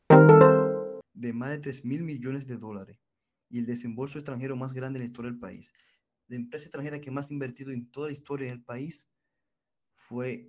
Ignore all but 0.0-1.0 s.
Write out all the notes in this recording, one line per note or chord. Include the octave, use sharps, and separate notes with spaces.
D#3 G3 C4 A#4
A4
C5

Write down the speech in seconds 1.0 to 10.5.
de más de 3 mil millones de dólares y el desembolso extranjero más grande en la historia del país. La empresa extranjera que más ha invertido en toda la historia del país fue,